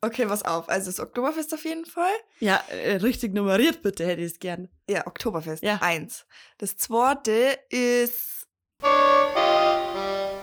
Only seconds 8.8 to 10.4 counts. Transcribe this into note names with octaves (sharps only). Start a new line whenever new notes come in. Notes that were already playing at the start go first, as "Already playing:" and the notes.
D4 C#5 D6
F4 G4 D#5
G3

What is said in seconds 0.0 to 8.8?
Okay, pass auf. Also das Oktoberfest auf jeden Fall. Ja, äh, richtig nummeriert bitte, hätte ich es gern. Ja, Oktoberfest. Ja. Eins. Das zweite ist